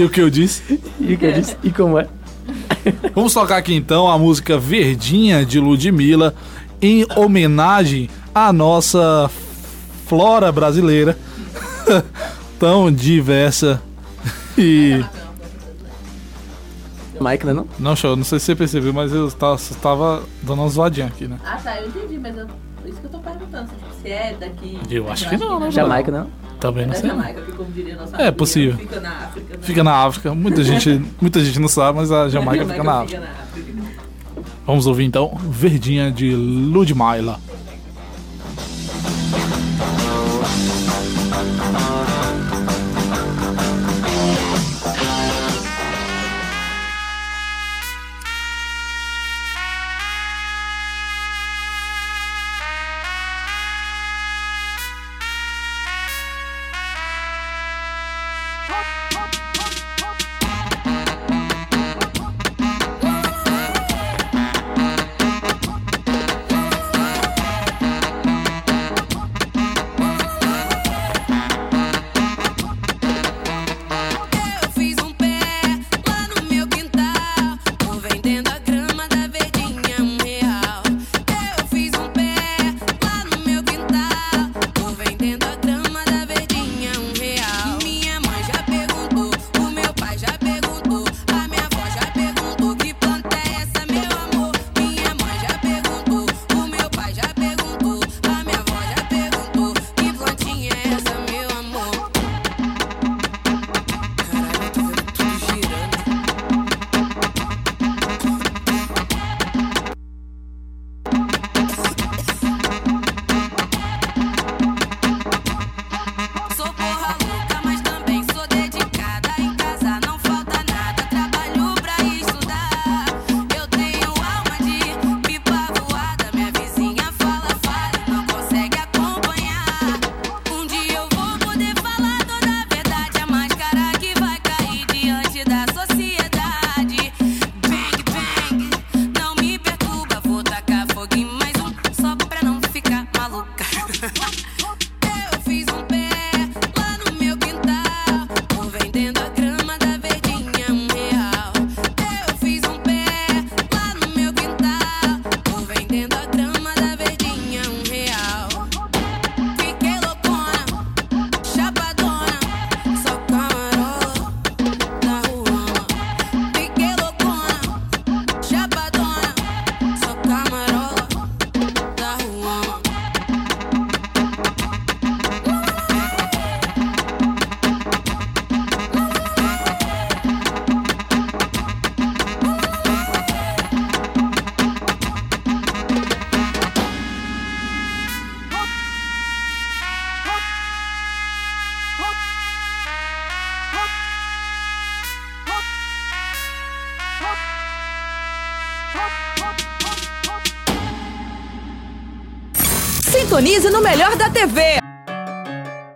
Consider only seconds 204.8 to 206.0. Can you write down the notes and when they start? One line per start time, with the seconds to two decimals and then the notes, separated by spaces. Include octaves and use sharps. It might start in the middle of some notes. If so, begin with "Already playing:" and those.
Already playing: C#3
205.07 F#3 D5
205.27 D5
205.45 C#3 C#5
205.65 D5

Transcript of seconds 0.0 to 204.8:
E o que eu disse? E o que eu disse? E como é? Vamos tocar aqui então a música Verdinha de Ludmilla em homenagem à nossa flora brasileira tão diversa e Mike, né não? não show, não sei se você percebeu, mas eu tava, tava dando uma zoadinha aqui, né? Ah, tá, eu entendi, mas eu, por isso que eu tô perguntando se, é daqui. Eu acho que não, né? Jamaica, não? Também não É sei. Jamaica, que como diria nossa É possível. Fica na África. né? Fica na África, muita gente, muita gente não sabe, mas a Jamaica fica na África. na África. Vamos ouvir então Verdinha de Ludmilla. TV,